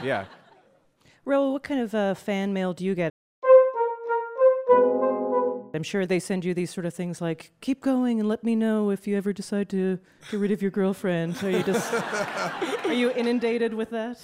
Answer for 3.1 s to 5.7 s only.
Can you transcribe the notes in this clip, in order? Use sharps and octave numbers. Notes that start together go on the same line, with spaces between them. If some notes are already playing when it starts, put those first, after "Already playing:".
C5
A#4
A#4
C5
B2 G#3 C4 B4
C5
B4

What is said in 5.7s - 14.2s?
I'm sure they send you these sort of things like, keep going and let me know if you ever decide to get rid of your girlfriend. Are you just, are you inundated with that?